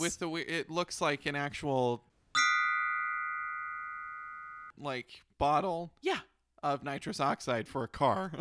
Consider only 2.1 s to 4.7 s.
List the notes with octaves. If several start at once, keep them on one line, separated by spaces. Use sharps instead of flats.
D#6 F6 F#6 B6 C7 D7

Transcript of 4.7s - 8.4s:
like bottle yeah. Of nitrous oxide for a car.